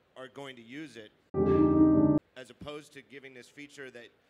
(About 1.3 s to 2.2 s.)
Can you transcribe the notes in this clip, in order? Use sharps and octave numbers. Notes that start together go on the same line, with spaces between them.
F2 D3 G#3 G4
D#4
D#4
D3 G#3 D4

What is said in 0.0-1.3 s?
are going to use it,